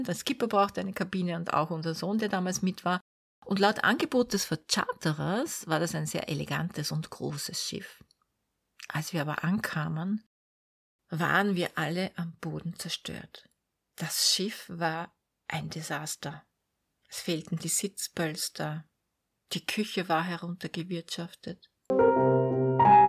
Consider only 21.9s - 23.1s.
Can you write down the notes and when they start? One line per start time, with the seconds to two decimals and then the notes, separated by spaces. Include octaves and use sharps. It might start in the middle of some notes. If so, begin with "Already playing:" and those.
Already playing: G3 C4
21.99 A#4
22.16 C3
22.51 C3
22.79 A#5
22.85 G3 G#5